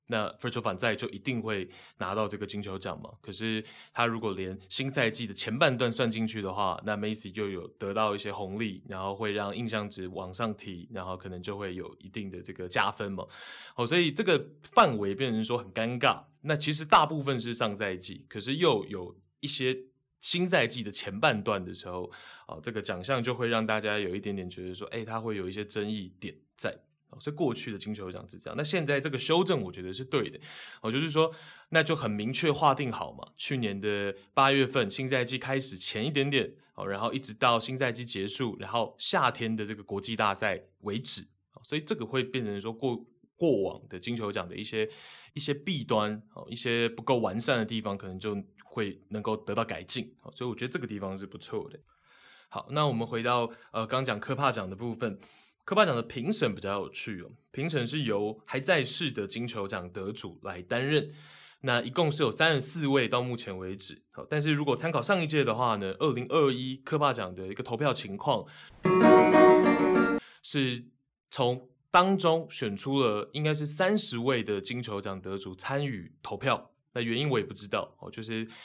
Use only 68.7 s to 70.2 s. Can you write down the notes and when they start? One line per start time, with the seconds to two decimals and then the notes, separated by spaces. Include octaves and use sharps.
68.85 F#3
69.01 A#3 D#4 F#4
69.17 F#3
69.32 A#3 D#4 F#4
69.48 F#3
69.64 A#3 D4
69.79 F#3
69.95 A#3 D4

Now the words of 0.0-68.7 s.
那 Virgil van Dijk 就一定会 拿到这个金球奖嘛？可是 他如果连新赛季的前半段算进去的话，那 Macy 就有得到一些红利，然后会让印象值往上提，然后可能就会有一定的这个加分嘛。哦，所以这个范围变成说很尴尬。那其实大部分是上赛季，可是又有一些新赛季的前半段的时候，哦，这个奖项就会让大家有一点点觉得说，诶，它会有一些争议点在。所以过去的金球奖是这样，那现在这个修正，我觉得是对的。哦，就是说，那就很明确划定好嘛。去年的八月份，新赛季开始前一点点，哦，然后一直到新赛季结束，然后夏天的这个国际大赛为止。所以这个会变成说过过往的金球奖的一些一些弊端哦，一些不够完善的地方，可能就会能够得到改进。所以我觉得这个地方是不错的。好，那我们回到呃刚讲科帕奖的部分，科帕奖的评审比较有趣哦，评审是由还在世的金球奖得主来担任。那一共是有三十四位到目前为止，好，但是如果参考上一届的话呢，二零二一科帕奖的一个投票情况